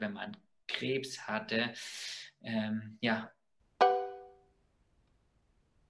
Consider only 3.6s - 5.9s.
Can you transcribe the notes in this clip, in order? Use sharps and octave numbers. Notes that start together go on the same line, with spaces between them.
G4 B4 F#5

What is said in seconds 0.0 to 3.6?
wenn man Krebs hatte. Ähm, ja,